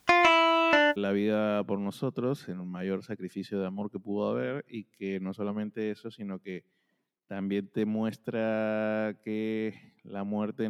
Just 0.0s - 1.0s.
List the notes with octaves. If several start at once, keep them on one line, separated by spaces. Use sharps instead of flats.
F4
E4
D4